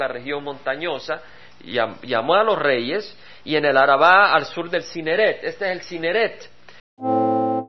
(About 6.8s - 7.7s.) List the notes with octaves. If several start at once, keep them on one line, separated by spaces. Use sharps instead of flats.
A2 C4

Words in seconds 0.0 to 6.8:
la región montañosa, llamó a los reyes, y en el Arabá al sur del Cineret, este es el Cineret,